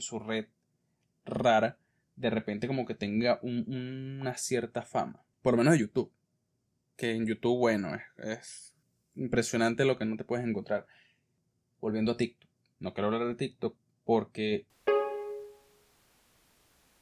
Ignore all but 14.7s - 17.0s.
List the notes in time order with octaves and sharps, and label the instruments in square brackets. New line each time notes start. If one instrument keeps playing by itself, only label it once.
[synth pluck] G#4 C#5